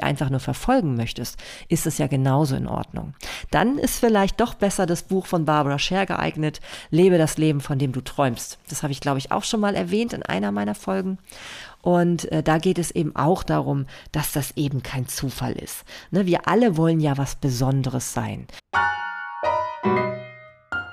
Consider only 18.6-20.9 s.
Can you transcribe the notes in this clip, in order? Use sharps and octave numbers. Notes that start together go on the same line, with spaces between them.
G#5 A#5 C#6 F6 F#6 A6
D5 D#5 A#5 B5
B2 G3 F#4 B5
D#5 C7
F6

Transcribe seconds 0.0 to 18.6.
einfach nur verfolgen möchtest, ist es ja genauso in Ordnung. Dann ist vielleicht doch besser das Buch von Barbara Scher geeignet, Lebe das Leben, von dem du träumst. Das habe ich, glaube ich, auch schon mal erwähnt in einer meiner Folgen. Und äh, da geht es eben auch darum, dass das eben kein Zufall ist. Ne, wir alle wollen ja was Besonderes sein.